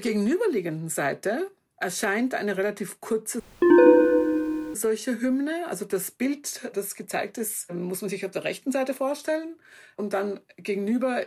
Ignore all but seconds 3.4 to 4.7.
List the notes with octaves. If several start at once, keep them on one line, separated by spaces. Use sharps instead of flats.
F4
D#4
B4
D#4